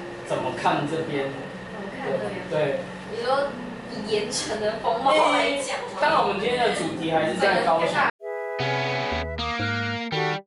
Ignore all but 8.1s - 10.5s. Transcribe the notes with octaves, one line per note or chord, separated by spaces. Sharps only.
G#4 B4 E5
C3 B3 C#4
D#2
A#3 D6 D#6
G#2 F6 F#6
D#3 G3 F#4 G4 A4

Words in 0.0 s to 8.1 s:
怎么看这边？对。你说以盐城的风貌来讲吗？当然，我们今天的主题还是在高雄，